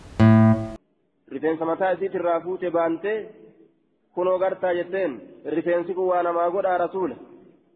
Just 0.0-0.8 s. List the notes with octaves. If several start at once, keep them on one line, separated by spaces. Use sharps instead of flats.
A2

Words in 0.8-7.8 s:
rifeensa mataa isiitirraa fuute baantee kunoo gartaa jetteen rifeensi kun waa namaa godhaa rasuula